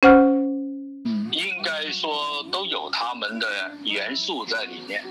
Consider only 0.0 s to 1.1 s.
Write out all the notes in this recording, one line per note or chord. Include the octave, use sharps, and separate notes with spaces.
C#4 C5 F#5 F6